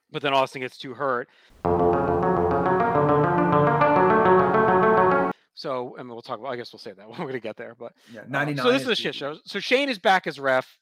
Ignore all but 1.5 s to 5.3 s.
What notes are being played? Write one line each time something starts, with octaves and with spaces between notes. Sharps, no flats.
F2
F2
C#3
F2
F#3
F2
C#3
F#3
A#3
D3
D3
F3
D4
D3
A#3
D4
F#3
A3
F#3
C#3
A3
F#3
A3
F#3
C#4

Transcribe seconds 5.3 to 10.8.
So, I mean, we'll talk about, I guess we'll say that when we're going to get there. But Yeah. uh, 99. so this is a shit show. So Shane is back as ref.